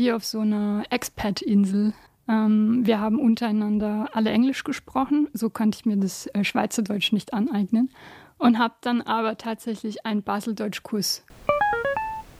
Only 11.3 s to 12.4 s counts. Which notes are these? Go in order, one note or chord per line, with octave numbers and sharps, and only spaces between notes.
D5
G#5
A#4
C#5
A5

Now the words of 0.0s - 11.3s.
wie auf so einer Expat-Insel. Ähm, wir haben untereinander alle Englisch gesprochen, so konnte ich mir das äh, Schweizerdeutsch nicht aneignen und habe dann aber tatsächlich einen Baseldeutsch-Kurs